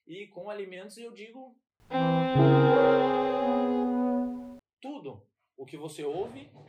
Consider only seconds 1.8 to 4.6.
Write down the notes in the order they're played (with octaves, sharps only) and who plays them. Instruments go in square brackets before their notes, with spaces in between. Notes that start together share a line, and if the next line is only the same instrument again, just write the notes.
[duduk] E3 [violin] C4
[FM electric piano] C#3 E4 [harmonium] G#4 [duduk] A#4
[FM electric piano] B4 C#5
[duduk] B3